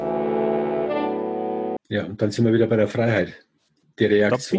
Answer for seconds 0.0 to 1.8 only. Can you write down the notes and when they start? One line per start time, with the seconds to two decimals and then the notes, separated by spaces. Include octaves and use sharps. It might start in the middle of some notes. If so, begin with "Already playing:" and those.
Already playing: D2 C#3 E3 A3
0.87 A2 F#3 B3 D4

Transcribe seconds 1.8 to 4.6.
Ja, und dann sind wir wieder bei der Freiheit. Die Reaktion.